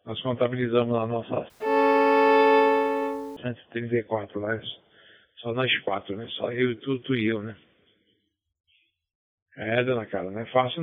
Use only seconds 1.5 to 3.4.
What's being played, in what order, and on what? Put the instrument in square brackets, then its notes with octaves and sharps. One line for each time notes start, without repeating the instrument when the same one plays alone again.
[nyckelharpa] C#4 A4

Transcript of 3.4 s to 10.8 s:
134 lá. Só nós quatro, né? Só eu, tu, tu e eu, né? É, dona Carla, não é fácil